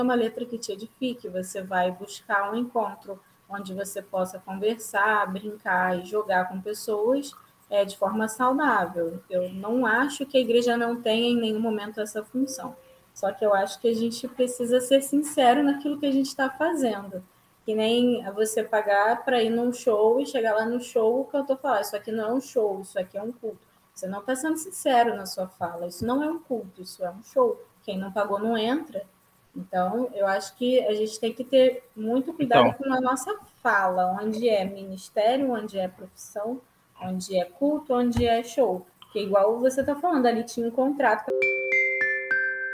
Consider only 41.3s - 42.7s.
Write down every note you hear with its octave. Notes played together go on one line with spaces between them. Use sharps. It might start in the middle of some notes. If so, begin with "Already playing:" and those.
Already playing: G4 C5
D7
C7
A6
G6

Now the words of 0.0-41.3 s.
uma letra que te edifique, você vai buscar um encontro onde você possa conversar, brincar e jogar com pessoas é, de forma saudável. Eu não acho que a igreja não tenha em nenhum momento essa função. Só que eu acho que a gente precisa ser sincero naquilo que a gente está fazendo. Que nem você pagar para ir num show e chegar lá no show, o cantor falar, isso aqui não é um show, isso aqui é um culto. Você não está sendo sincero na sua fala. Isso não é um culto, isso é um show. Quem não pagou não entra. Então, eu acho que a gente tem que ter muito cuidado então, com a nossa fala, onde é ministério, onde é profissão, onde é culto, onde é show. Que igual você está falando, ali tinha um contrato com